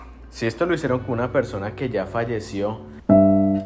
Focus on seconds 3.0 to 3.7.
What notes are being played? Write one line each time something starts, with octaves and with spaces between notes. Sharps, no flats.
G2 E5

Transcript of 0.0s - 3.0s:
Si esto lo hicieron con una persona que ya falleció,